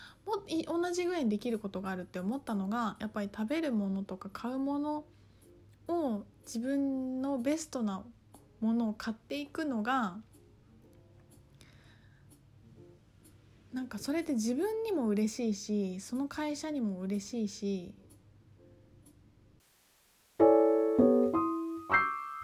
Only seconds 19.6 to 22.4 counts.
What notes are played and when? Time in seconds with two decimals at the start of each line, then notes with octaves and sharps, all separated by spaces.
20.39 E4 A4 C#5 D5 G#5
20.98 B3 G4 A4 C#5
21.33 E4 C6 D#6
21.90 C#6 D6 E6 G6 C7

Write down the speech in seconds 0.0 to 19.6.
も同じぐらいにできることがあるって思ったのがやっぱり食べるものとか買うものを自分のベストなものを買っていくのがなんかそれって自分にも嬉しいしその会社にも嬉しいし